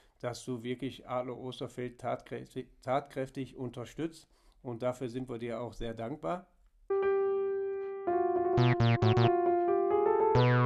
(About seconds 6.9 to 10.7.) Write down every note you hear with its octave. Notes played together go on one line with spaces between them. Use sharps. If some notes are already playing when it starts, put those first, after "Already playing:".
Already playing: G4
G4
F4
F#4
F4
F#4
B2 F4
A#2
A2 F#4
A#2
F4
F4
G4
G#4
A4
A4
B2 B4